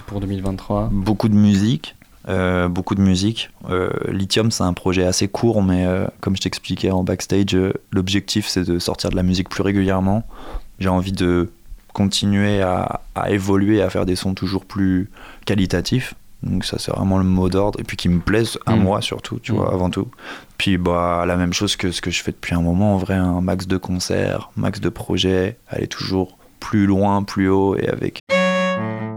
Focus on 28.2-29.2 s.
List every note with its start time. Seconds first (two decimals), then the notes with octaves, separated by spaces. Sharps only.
28.30 F#3 C#5
28.77 A2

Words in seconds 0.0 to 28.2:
pour 2023 Beaucoup de musique. euh, beaucoup de musique. Lithium, c'est un projet assez court, mais comme je t'expliquais en backstage, l'objectif c'est de sortir de la musique plus régulièrement. J'ai envie de continuer à, à évoluer, à faire des sons toujours plus qualitatifs. Donc ça c'est vraiment le mot d'ordre et puis qui me plaise à Mm. moi surtout, tu Mm. vois, avant tout. Puis bah la même chose que ce que je fais depuis un moment, en vrai, un max de concerts, max de projets, aller toujours plus loin, plus haut et avec